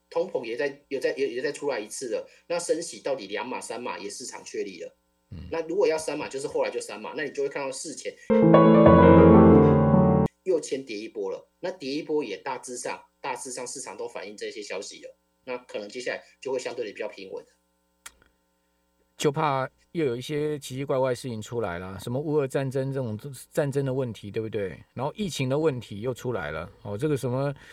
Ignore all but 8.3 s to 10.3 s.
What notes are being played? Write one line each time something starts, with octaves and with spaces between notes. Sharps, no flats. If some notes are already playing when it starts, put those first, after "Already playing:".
Already playing: A3 A#4 C5
E3
B4 C#5
A3
D5
F2 B4 C#5
B4
A#4 C5
E3
G#4 A#4
A3
G4 A4
D3
D3
F#3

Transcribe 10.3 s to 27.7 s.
又先跌一波了，那跌一波也大致上，大致上市场都反映这些消息了，那可能接下来就会相对的比较平稳，就怕又有一些奇奇怪怪事情出来了，什么乌俄战争这种战争的问题，对不对？然后疫情的问题又出来了，哦，这个什么